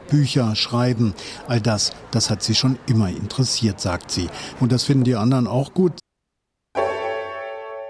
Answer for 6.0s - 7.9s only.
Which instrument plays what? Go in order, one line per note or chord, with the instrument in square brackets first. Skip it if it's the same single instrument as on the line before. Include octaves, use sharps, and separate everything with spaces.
[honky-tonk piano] A4 C#5 E5 G5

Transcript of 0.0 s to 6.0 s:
Bücher, Schreiben, all das, das hat sie schon immer interessiert, sagt sie. Und das finden die anderen auch gut.